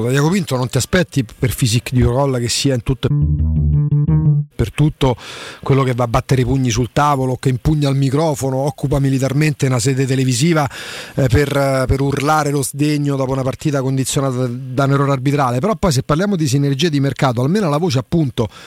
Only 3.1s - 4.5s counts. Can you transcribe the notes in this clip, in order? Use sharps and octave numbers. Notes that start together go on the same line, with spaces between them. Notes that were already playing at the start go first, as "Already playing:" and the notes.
Already playing: D3
D#2
D#2
D2
D3
D3
D2 D#3
D3